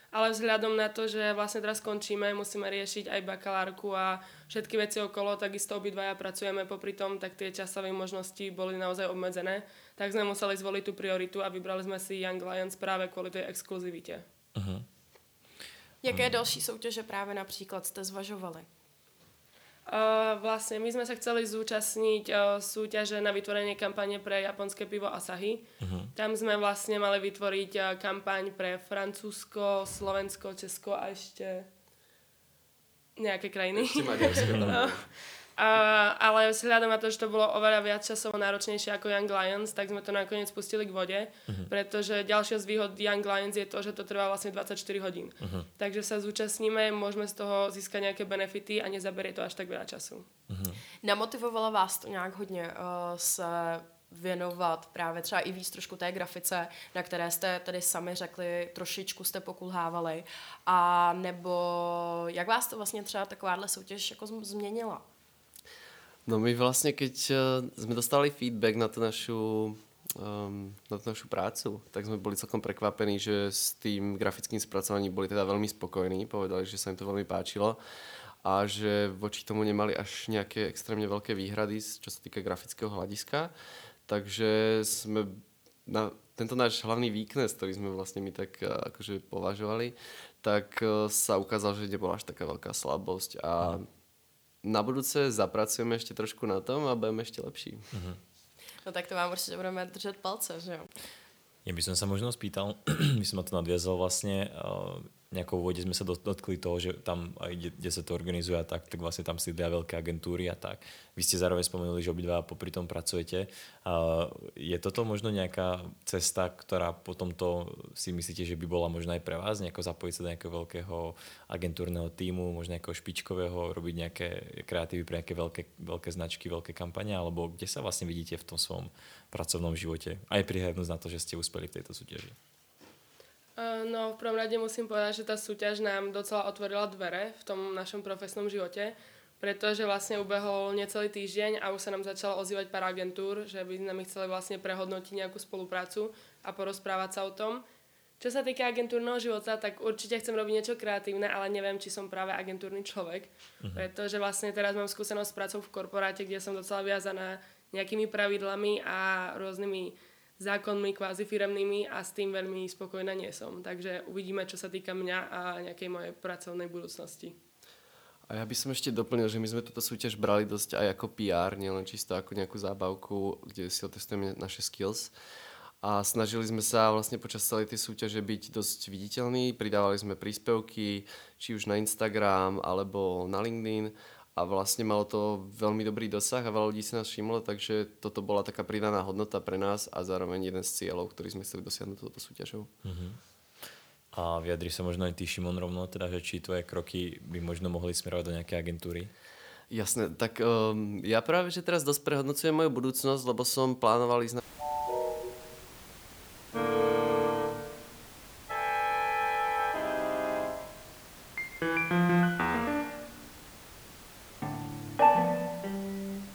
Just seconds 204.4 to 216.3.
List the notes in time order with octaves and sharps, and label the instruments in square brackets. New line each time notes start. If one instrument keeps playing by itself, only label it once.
[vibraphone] D5 F#5 A5
F#4 A#4 B4 D#5 A#5
F#4 A#4 G#5
[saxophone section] A2 D3 A#3
[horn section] A4 B4 D5 E5 G5 G#5
C3 G3 D#4 E4 G#4 C5
[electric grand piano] C7
E3
D7
F3
F3
F#6
E2
A#3
D4
[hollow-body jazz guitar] A2 D3
[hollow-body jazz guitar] B3 G#5 [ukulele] D5 A5
[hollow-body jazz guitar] F3 A3 B3
G3